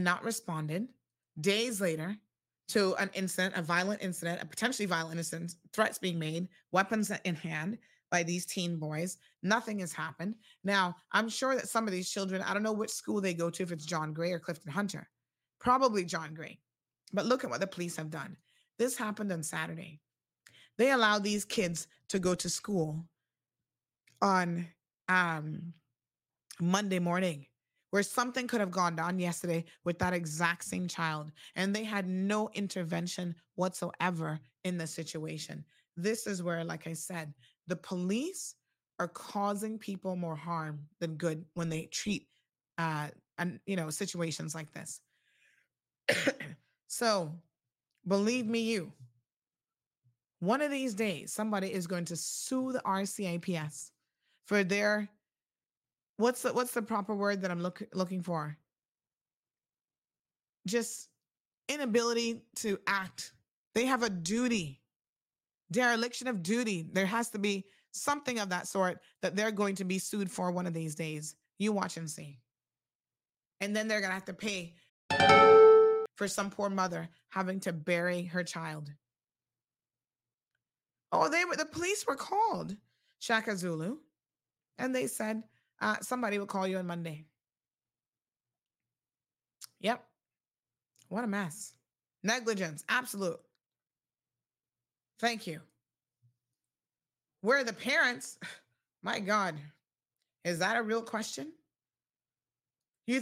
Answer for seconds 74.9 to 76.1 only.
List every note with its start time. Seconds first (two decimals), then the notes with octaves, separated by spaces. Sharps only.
75.10 A5
75.20 G5
75.29 A4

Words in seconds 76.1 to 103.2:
for some poor mother having to bury her child. Oh, they were the police were called, Shaka Zulu, and they said uh, somebody will call you on Monday. Yep. What a mess. Negligence, absolute. Thank you. Where are the parents, my God, is that a real question? You